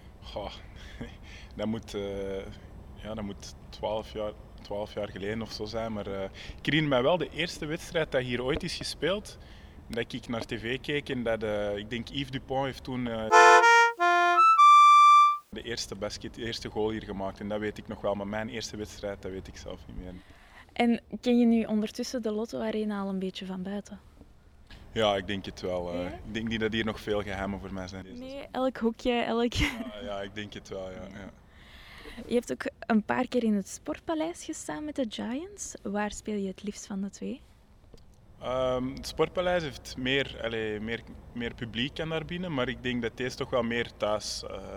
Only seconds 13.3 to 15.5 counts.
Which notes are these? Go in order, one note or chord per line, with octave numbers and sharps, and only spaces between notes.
F4 A4 B4
A#4
F4
E6
D6